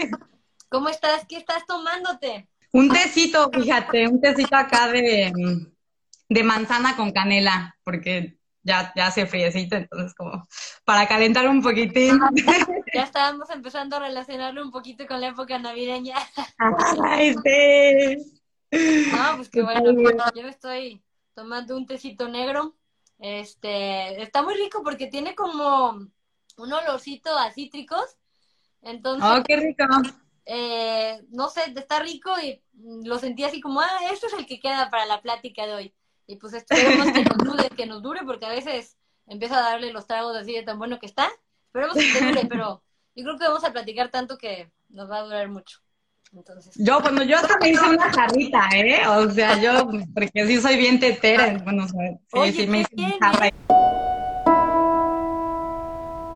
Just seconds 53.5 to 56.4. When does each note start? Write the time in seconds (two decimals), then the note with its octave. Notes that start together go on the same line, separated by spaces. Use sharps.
53.70 F#5
54.46 E4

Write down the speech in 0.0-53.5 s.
¿Cómo estás? ¿Qué estás tomándote? Un tecito, fíjate, un tecito acá de, de manzana con canela, porque ya, ya hace friecito, entonces como para calentar un poquitín. Ya estábamos empezando a relacionarlo un poquito con la época navideña. Ay, sí. Ah, pues qué bueno. Yo estoy tomando un tecito negro. Este, está muy rico porque tiene como un olorcito a cítricos. Entonces, oh, qué rico. Eh, no sé, está rico y lo sentí así como, ah, esto es el que queda para la plática de hoy. Y pues esperemos que nos dure, que nos dure, porque a veces empieza a darle los tragos así de tan bueno que está. Esperemos que dure, pero yo creo que vamos a platicar tanto que nos va a durar mucho. Entonces. Yo, bueno, yo hasta me hice una jarrita, ¿eh? O sea, yo, porque sí soy bien tetera, bueno, sí, sí me hice una jarra